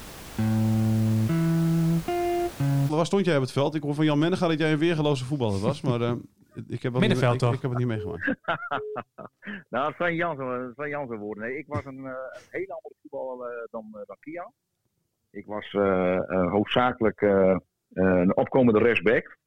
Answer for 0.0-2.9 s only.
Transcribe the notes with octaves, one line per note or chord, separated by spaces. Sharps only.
A2
E3
F4
C#3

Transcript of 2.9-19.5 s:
Waar stond jij op het veld? Ik hoor van Jan Mennega dat jij een weergeloze voetballer was, maar eh, ik, heb wat Middenveld, niet, ik, toch? ik heb het niet meegemaakt. Nou, het zijn Jan, zijn woorden. Nee, ik was een, eh, een hele andere voetballer dan, dan Kian. Ik was eh, eh, hoofdzakelijk een opkomende rechtsback.